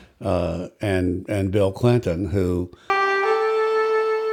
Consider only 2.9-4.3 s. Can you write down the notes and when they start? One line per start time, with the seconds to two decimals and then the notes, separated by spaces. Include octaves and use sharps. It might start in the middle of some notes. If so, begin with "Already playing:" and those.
Already playing: G4
3.25 A4